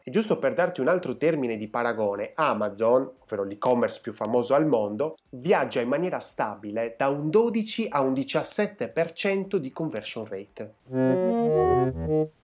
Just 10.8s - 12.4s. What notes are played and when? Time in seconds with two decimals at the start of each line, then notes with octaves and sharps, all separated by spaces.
10.88 C3
11.05 F#3
11.22 A#3
11.38 D#3
11.54 E2 F#4
11.70 C3
11.87 E2
12.03 D#3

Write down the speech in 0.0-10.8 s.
E giusto per darti un altro termine di paragone, Amazon, ovvero l'e-commerce più famoso al mondo, viaggia in maniera stabile da un 12 a un 17% di conversion rate.